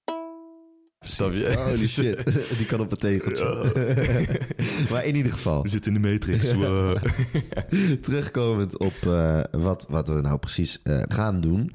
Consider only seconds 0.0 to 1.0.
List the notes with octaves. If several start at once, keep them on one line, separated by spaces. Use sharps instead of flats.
E4